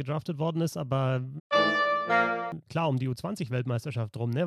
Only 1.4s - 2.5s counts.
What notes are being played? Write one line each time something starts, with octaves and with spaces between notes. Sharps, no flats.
G#2 E3 A3 D5
A#2 F3 A#3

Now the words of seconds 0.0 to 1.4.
gedraftet worden ist, aber